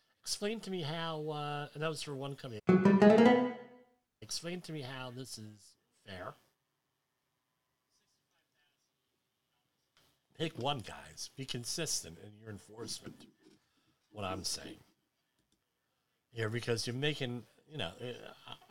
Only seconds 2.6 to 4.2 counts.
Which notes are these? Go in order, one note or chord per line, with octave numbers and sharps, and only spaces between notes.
F#3
G3
G#3
A3
A#3
B3